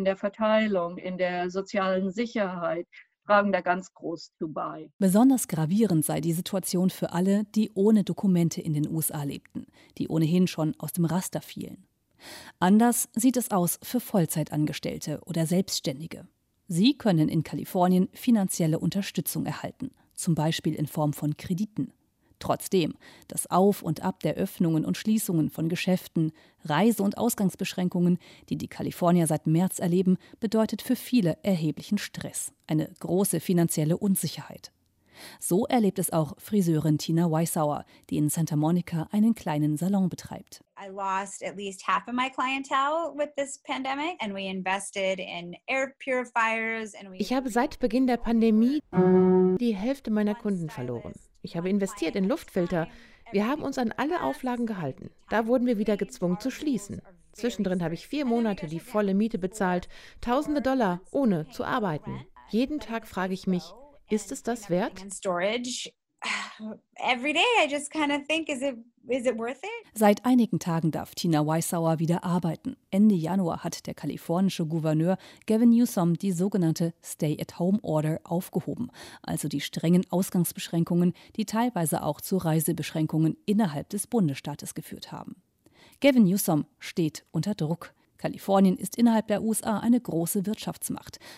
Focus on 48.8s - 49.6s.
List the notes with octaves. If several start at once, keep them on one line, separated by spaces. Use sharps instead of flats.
F#3